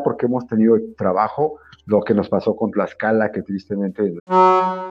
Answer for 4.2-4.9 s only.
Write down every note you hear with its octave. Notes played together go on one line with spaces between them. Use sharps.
F#3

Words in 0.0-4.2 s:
porque hemos tenido trabajo, lo que nos pasó con Tlaxcala, que tristemente